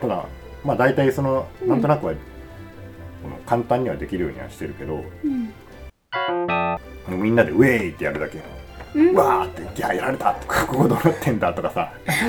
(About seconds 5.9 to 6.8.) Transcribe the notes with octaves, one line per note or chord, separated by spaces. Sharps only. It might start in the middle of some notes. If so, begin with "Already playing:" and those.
F#4 C#5 F5 B5 F#6
F3
F2 D5 E5 G5 A5 D#6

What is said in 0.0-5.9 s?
ただまあ大体そのうん。なんとなくは、この簡単にはできるようにはしてるけどもうん。